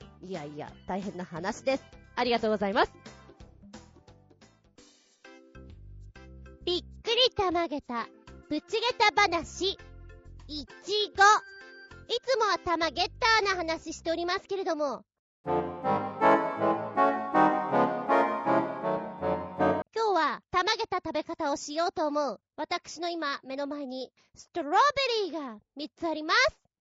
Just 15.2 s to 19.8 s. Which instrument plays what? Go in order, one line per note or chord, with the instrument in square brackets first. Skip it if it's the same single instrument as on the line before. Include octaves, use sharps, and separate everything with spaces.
[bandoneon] F2 D3 F3
G#2 D#3 G3 C4
E3 G#3 C#4 E4 A4
A2 E3 G#3
A3 C#4 F#4
D#3 G3 C4 D#4 F#4
C#3 F3 G#3 B3
A3 C#4 F4 A#4 D#5
C3 F3 G#3 C#4 E4
D#3 F#3 A3
F2 D3 F#3
F#2 D3 F#3 A#3 D#4